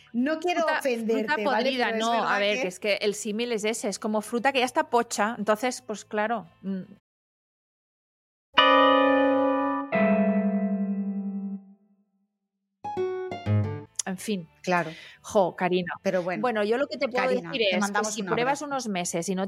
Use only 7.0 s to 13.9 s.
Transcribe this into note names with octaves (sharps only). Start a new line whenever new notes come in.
C#4 B4 C5 D5 D#5
G3 G#3 A4 B4 E5 F5
G#5
F#4
F5
G#2
D3